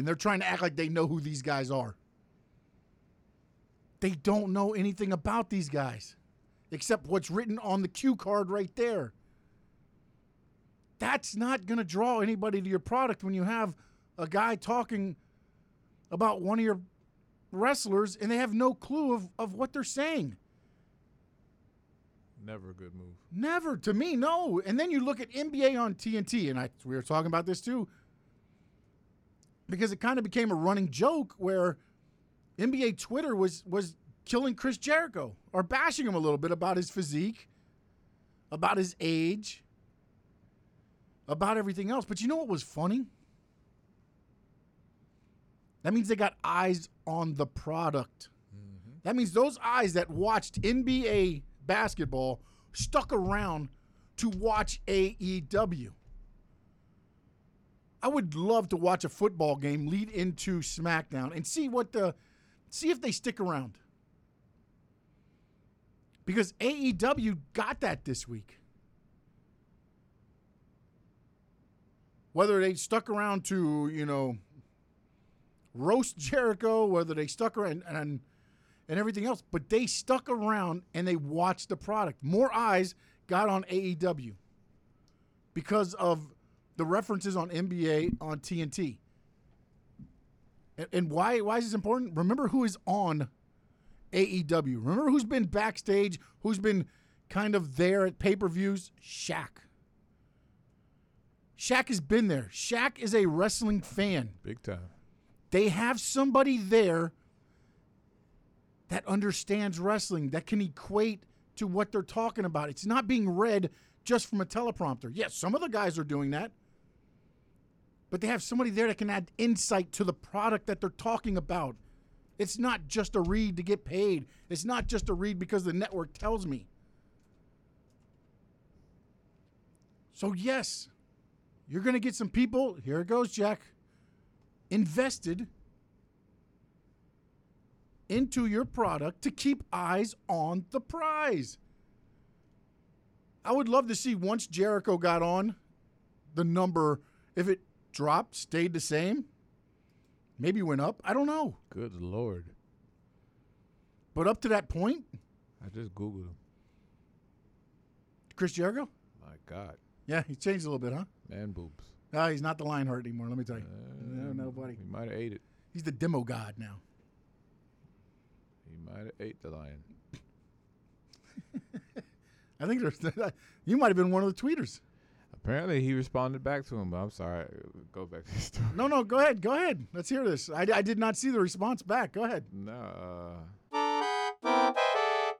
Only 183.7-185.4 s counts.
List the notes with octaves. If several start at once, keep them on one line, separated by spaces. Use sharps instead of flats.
D4 A4 A#5 D6
G#4 F#5 B5 G6
B3 C4 E4 A#4 G5 D6
B4 C5 D#5 E5 G5 G#5
G#4 A4 D5 E5 F#5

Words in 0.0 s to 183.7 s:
and they're trying to act like they know who these guys are. They don't know anything about these guys except what's written on the cue card right there. That's not going to draw anybody to your product when you have a guy talking about one of your wrestlers and they have no clue of, of what they're saying. Never a good move. Never to me, no. And then you look at NBA on TNT, and I we were talking about this too, because it kind of became a running joke where NBA Twitter was was killing Chris Jericho or bashing him a little bit about his physique, about his age, about everything else. But you know what was funny? That means they got eyes on the product. Mm-hmm. That means those eyes that watched NBA basketball stuck around to watch AEW. I would love to watch a football game lead into SmackDown and see what the see if they stick around. Because AEW got that this week. Whether they stuck around to, you know, roast Jericho, whether they stuck around and and everything else, but they stuck around and they watched the product. More eyes got on AEW because of the references on NBA on TNT. And, and why why is this important? Remember who is on AEW. Remember who's been backstage, who's been kind of there at pay-per-views? Shaq. Shaq has been there. Shaq is a wrestling fan Big time. they have somebody there that understands wrestling that can equate to what they're talking about. It's not being read just from a teleprompter. Yes, some of the guys are doing that. but they have somebody there that can add insight to the product that they're talking about. It's not just a read to get paid. It's not just a read because the network tells me. So, yes, you're going to get some people, here it goes, Jack, invested into your product to keep eyes on the prize. I would love to see once Jericho got on, the number, if it dropped, stayed the same, maybe went up. I don't know. Good lord. But up to that point, I just Googled him. Chris Jericho? My God. Yeah, he changed a little bit, huh? Man boobs. No, he's not the Lionheart anymore, let me tell you. Uh, no, no, buddy. He might have ate it. He's the demo god now. He might have ate the lion. I think there's you might have been one of the tweeters. Apparently, he responded back to him, but I'm sorry. Go back to the story. No, no, go ahead, go ahead. Let's hear this. I, I did not see the response back. Go ahead. No, uh,